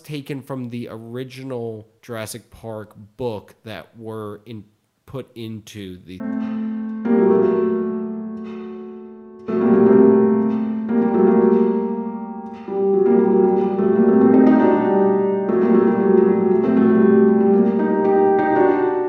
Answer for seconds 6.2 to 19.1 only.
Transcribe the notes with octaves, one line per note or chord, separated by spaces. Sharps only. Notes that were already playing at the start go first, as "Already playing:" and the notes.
Already playing: A3 C4
G3 A#3
F#3 A3
F#3 A3
F#3 A3
G3 A#3
G3 A#3
A3 C4
G3 A#3
G3
F#3 A3
G3 A#3
G3
F#3
G3 A#3
G3
F#3
G3
G3
F#3 A3
G3 A#3
A3 C4
A3 C4
C4 D#4
D#4 G4
D4 F#4
G3
G3
F#3 A3
G3 A#3
F#3 A3
G3
F#3
F#3
G3
F#3 A3
A3 C4
F#3 A3
G3
G3
G3
G3
G3 A#3
D#4 G4
D#4 G4
D#4 G4
D4 F#4